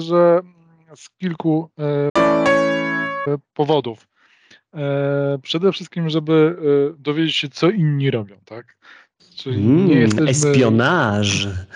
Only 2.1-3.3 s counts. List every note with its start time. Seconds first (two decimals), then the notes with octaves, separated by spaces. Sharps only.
2.15 E3 A3 C#4 E4 D5
2.46 C#5